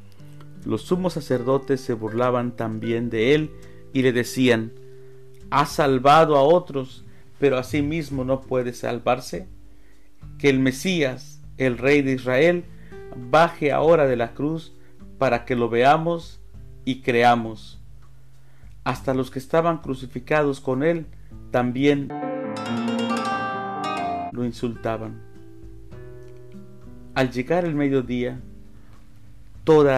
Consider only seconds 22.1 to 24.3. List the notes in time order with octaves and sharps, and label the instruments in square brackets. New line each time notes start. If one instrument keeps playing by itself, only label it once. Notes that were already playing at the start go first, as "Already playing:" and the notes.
Already playing: [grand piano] D3 [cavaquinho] C5
[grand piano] C4
A2
[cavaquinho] A4
[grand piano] A#2 [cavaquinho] A#4
[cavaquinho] A4
[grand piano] C4 [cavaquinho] A#4
[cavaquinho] A#4
[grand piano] A#1 [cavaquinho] G4
[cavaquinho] A4
G4
[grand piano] A#1
G3
D3
[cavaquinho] D#4
[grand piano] F2 [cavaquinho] F4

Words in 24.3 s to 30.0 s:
lo insultaban. Al llegar el mediodía, toda